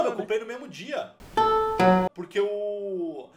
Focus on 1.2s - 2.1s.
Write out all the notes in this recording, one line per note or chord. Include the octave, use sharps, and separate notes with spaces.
A4
F#3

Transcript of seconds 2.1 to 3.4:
Porque o.